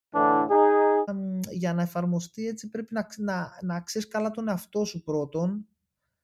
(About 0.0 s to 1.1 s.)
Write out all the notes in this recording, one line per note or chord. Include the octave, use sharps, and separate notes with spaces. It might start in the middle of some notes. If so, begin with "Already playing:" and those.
A2 D3 E3 D4
D#4 G#4